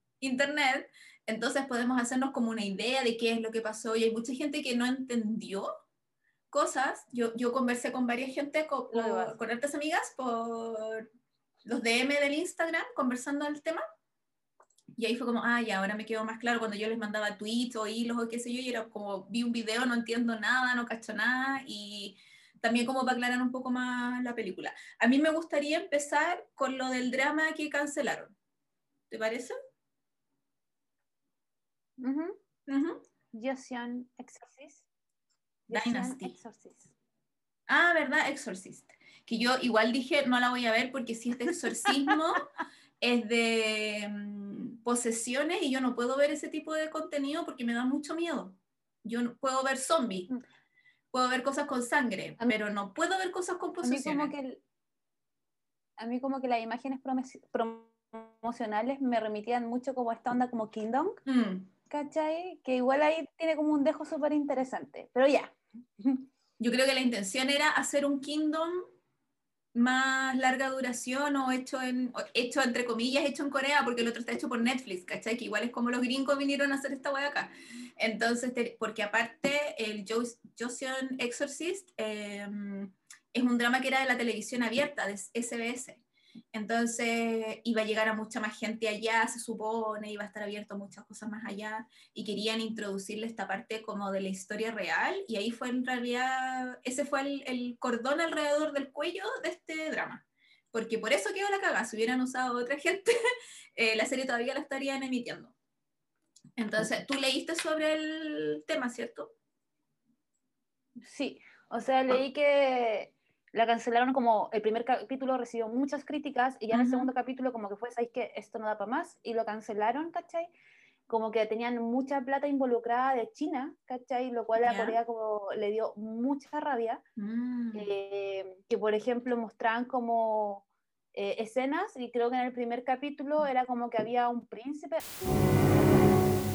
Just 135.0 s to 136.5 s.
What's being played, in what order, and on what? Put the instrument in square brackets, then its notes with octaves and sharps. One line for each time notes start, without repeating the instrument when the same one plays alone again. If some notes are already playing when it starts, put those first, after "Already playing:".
[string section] G1 C#2 G#2 [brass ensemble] F#4